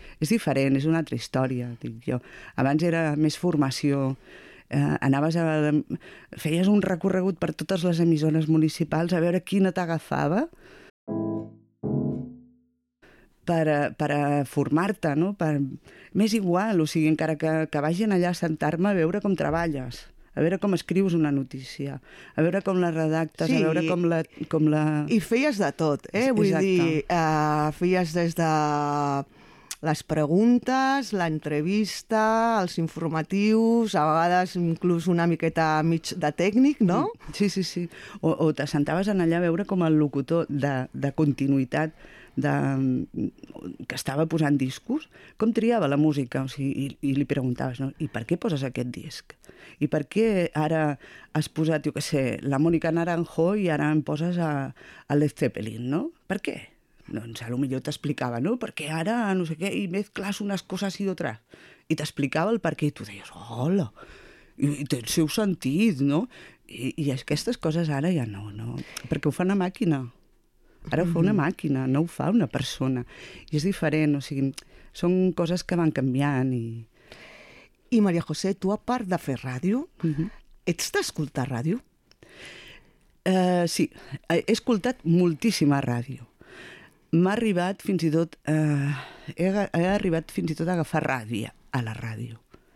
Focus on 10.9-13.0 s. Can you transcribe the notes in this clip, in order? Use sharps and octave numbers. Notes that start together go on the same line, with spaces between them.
A2 E3 G#3 C4 E4
E1 D2 C#3 E3 G#3